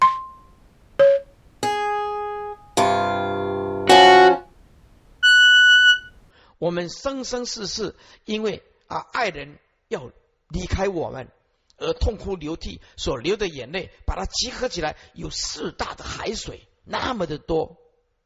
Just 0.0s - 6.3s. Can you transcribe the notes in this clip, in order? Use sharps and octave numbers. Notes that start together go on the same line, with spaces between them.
C6
C#5
G#4
G2 C3 F4
F3 C#4 F#4
F#6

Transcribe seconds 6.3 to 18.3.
我们生生世世，因为啊，爱人要。离开我们而痛哭流涕所流的眼泪，把它集合起来，有四大的海水那么的多，